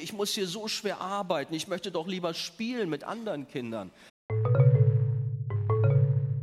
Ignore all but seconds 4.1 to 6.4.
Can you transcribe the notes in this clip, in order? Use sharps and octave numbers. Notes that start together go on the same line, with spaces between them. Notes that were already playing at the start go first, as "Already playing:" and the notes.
A2
B2
C#3
B2
A2
G#2
A2
C#3
B2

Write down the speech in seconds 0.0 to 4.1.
Ich muss hier so schwer arbeiten, ich möchte doch lieber spielen mit anderen Kindern.